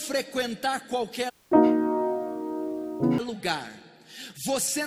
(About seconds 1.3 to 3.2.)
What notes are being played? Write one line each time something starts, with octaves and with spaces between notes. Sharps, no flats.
A#3 D#4 F#4
C#3 E3 B3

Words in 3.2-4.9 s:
lugar. Você